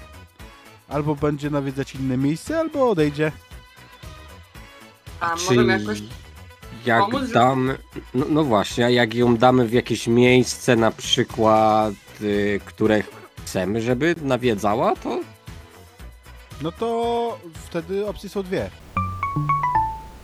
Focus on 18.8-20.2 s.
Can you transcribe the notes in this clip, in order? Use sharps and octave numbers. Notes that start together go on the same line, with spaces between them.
F#2 D6
C#6
D3
C#6
B5
A1 A5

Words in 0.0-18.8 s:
Albo będzie nawiedzać inne miejsce, albo odejdzie. a Czy możemy jakoś... jak pomóc, damy. No, no właśnie, a jak ją damy w jakieś miejsce, na przykład, y, które chcemy, żeby nawiedzała, to No to wtedy opcje są dwie.